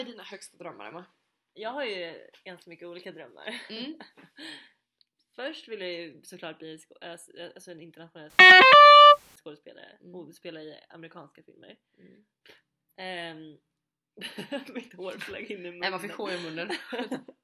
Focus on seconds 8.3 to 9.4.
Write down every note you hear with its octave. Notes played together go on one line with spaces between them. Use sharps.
F#4
F#4
C5
D5